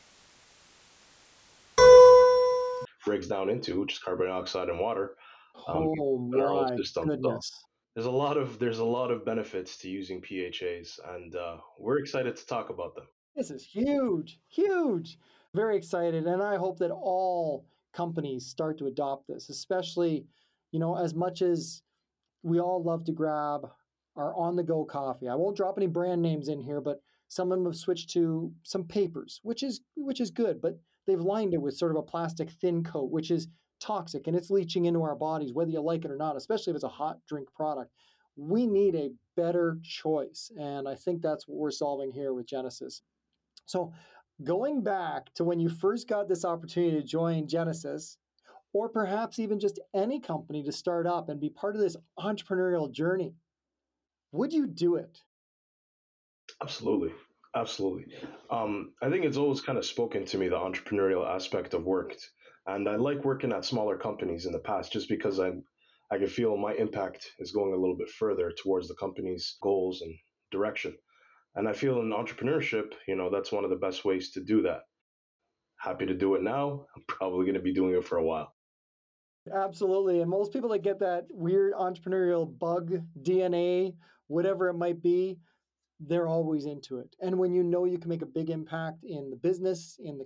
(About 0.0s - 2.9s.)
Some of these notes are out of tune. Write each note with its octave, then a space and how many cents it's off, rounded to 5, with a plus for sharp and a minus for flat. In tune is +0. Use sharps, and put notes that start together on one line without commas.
B4 +20